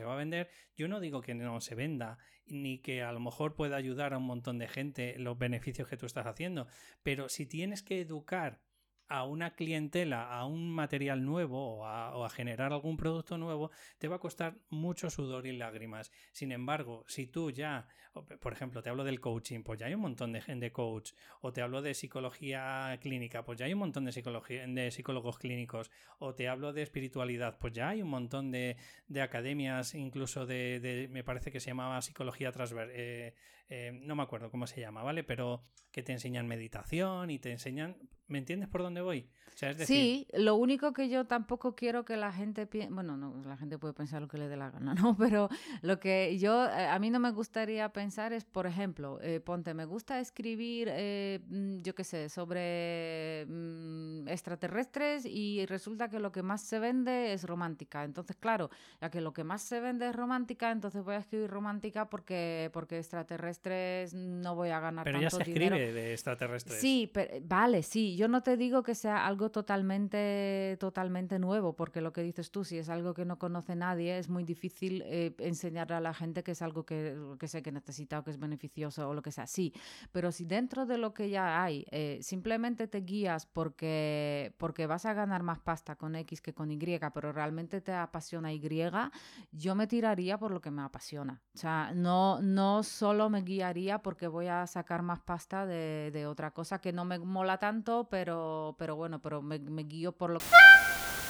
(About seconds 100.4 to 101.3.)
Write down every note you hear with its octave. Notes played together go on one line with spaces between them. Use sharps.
F5
G5